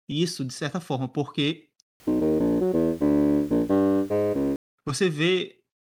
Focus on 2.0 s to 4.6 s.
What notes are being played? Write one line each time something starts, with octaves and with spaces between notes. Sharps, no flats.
B1
D#2
A#1
F#3
E2
D2
A#1
G2
G#2
C#2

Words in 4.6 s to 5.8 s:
você vê